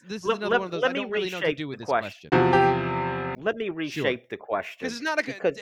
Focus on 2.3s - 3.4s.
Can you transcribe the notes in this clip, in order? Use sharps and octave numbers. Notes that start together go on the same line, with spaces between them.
E2 C3 F3 F#4
G4